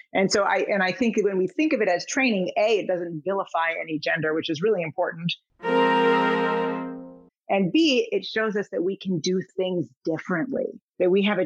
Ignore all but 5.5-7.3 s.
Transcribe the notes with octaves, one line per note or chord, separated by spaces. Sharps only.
F3 G#3 C4 A#4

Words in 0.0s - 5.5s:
And so I, and I think when we think of it as training, A, it doesn't vilify any gender, which is really important.